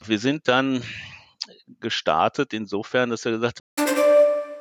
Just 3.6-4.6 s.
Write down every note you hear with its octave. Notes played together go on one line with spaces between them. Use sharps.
D4
C5
D5